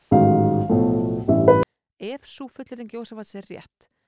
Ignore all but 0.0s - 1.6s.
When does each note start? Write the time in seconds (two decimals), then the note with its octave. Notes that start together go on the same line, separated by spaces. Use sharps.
0.11 A1 G#2 D#3 F#3 F5
0.69 B1 A2 F3 A3
1.28 A1 G2 E3 E5
1.48 B4